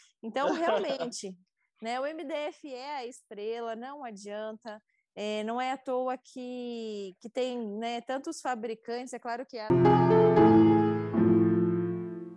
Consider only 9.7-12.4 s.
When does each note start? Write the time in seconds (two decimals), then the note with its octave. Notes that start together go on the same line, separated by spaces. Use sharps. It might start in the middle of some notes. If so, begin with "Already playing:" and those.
Already playing: C3 F3
9.85 G#4
10.10 A4
10.36 A2 E3 G#4
11.13 A2 F3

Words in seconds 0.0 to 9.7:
Então, realmente, né? O MDF é a estrela, não adianta. É, não é à toa que, que tem né, tantos fabricantes, é claro que a